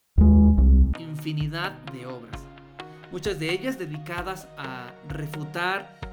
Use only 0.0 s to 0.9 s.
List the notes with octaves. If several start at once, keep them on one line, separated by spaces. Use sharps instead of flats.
D#2 G#3
C2